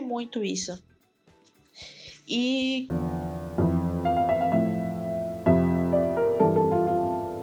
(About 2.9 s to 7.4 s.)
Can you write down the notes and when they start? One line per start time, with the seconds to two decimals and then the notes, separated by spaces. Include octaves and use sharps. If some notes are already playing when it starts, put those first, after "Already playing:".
Already playing: E2 D3 F3
3.58 F2 E3
4.05 F5
4.17 F5
4.29 E5
4.41 F5
4.52 A2 F3 E5
5.46 F2 C3 F3 E5
5.92 D5
6.17 A#4
6.40 G2 E3 A4
6.56 A4
6.72 F4
6.87 F4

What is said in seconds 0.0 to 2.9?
muito isso. E